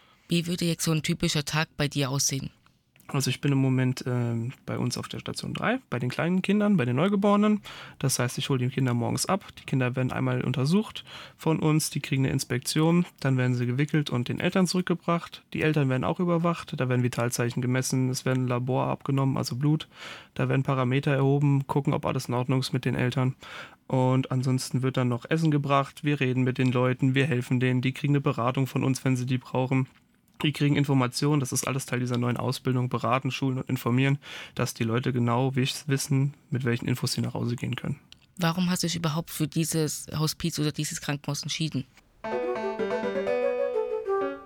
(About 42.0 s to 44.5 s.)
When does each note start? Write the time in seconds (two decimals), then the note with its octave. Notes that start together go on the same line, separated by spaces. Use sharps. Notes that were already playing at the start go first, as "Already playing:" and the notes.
42.24 A3
42.31 B3 F#4
42.42 E4
42.46 F#4
42.55 A3
42.62 G4
42.78 G3 A4
42.90 A3 B4
43.03 G3 B4
43.15 G3 C#5
43.26 B3 D5
43.42 C#5
43.58 C#5
43.74 A4
43.90 A4
44.06 G4
44.21 C#4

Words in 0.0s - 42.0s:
Wie würde jetzt so ein typischer Tag bei dir aussehen? Also ich bin im Moment äh, bei uns auf der Station 3, bei den kleinen Kindern, bei den Neugeborenen. Das heißt, ich hole die Kinder morgens ab. Die Kinder werden einmal untersucht von uns, die kriegen eine Inspektion, dann werden sie gewickelt und den Eltern zurückgebracht. Die Eltern werden auch überwacht, da werden Vitalzeichen gemessen, es werden Labor abgenommen, also Blut. Da werden Parameter erhoben, gucken, ob alles in Ordnung ist mit den Eltern. Und ansonsten wird dann noch Essen gebracht, wir reden mit den Leuten, wir helfen denen, die kriegen eine Beratung von uns, wenn sie die brauchen. Die kriegen Informationen, das ist alles Teil dieser neuen Ausbildung, beraten, schulen und informieren, dass die Leute genau wissen, mit welchen Infos sie nach Hause gehen können. Warum hast du dich überhaupt für dieses Hospiz oder dieses Krankenhaus entschieden?